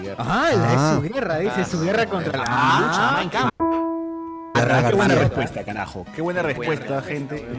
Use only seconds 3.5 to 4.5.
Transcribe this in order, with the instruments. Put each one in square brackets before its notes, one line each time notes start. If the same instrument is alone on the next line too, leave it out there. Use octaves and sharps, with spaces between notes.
[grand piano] E4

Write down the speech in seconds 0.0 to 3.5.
guerra. Ah, la Ah. es su guerra, dice, Ah, su guerra contra la. Ah, chamán,